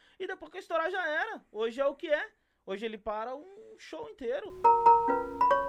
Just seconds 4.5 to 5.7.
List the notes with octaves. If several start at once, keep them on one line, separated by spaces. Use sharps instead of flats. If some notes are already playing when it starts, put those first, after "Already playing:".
Already playing: F#4
A#4 A#5
A#4 A#5
C#4 F4 B4
B5
C#5 C#6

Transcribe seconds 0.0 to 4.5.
E depois que eu estourar já era. Hoje é o que é. Hoje ele para um show inteiro.